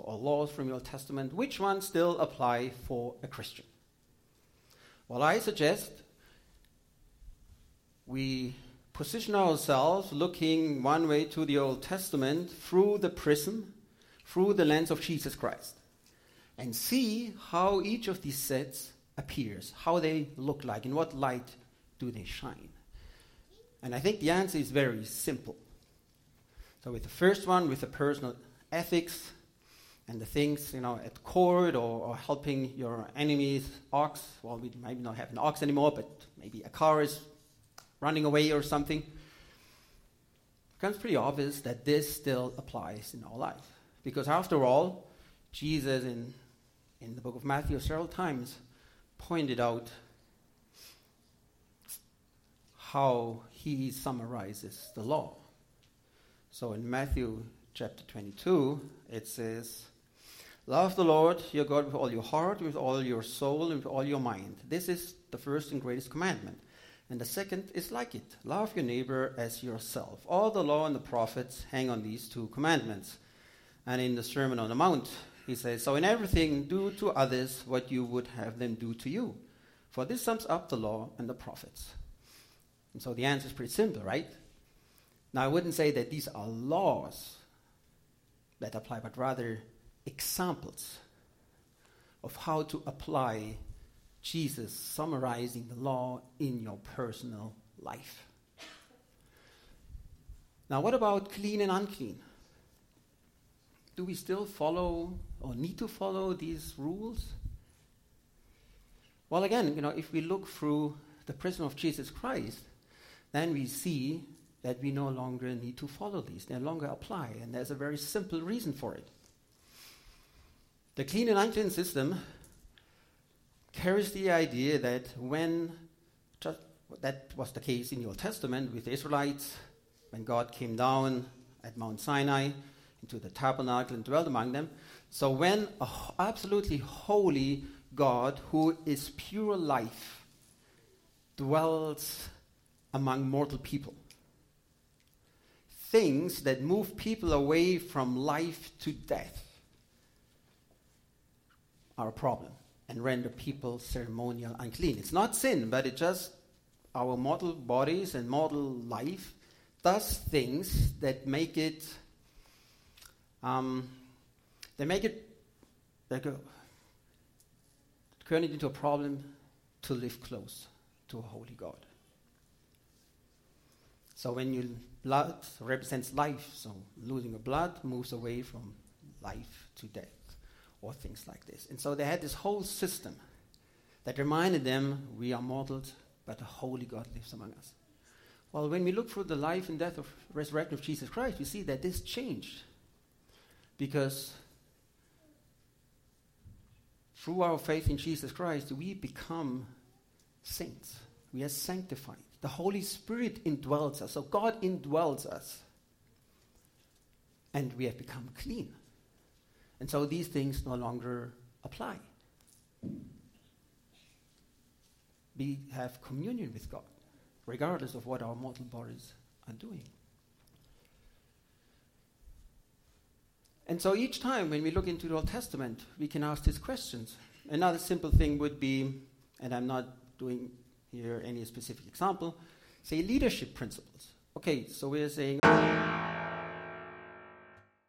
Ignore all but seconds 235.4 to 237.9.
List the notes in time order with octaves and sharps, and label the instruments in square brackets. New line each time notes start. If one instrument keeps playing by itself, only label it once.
[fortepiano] G#1 E2 D#3 A3 F#6